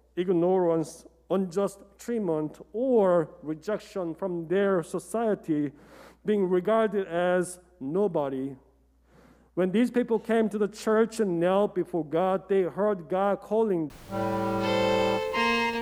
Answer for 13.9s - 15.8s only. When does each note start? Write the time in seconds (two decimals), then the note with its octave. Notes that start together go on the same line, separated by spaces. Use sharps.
14.10 A2 G3
14.61 A4 C5
15.33 A#3 A#5 C6